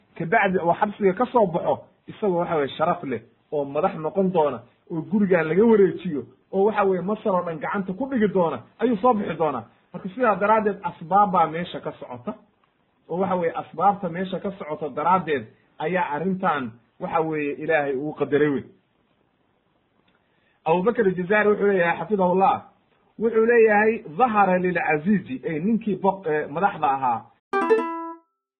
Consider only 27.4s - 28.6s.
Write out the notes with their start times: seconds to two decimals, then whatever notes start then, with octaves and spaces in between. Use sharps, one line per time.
27.53 G4
27.61 E4
27.70 A4
27.78 E4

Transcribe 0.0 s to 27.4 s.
kabacdi oo xabsiga ka soo baxo isagoo waxa weye sharaf leh oo madax noqon doona oo gurigaan laga wareejiyo oo waxa weye masar oo dhan gacanta ku dhigi doona ayuu soo bixi doonaa. Marka sidaa daraaddeed asbaab baa meesha ka socota. Oo waxa weye asbaabta meesha ka socota daraaddeed ayaa arrintan waxa weeye ilaahay uu qadaray wey abubakr jazaari wuxuu leeyahay xafidahullah wuxuu leeyahay dhahara lilcazizi ay ninkii bo madaxda ahaa